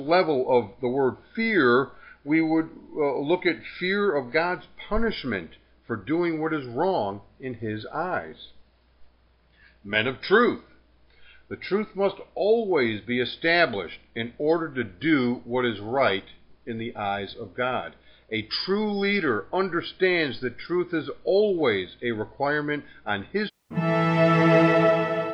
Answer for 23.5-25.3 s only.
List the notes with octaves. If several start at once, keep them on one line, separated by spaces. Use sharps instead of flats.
E3 A4 E5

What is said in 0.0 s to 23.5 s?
level of the word fear, we would uh, look at fear of God's punishment for doing what is wrong in His eyes. Men of truth. The truth must always be established in order to do what is right in the eyes of God. A true leader understands that truth is always a requirement on his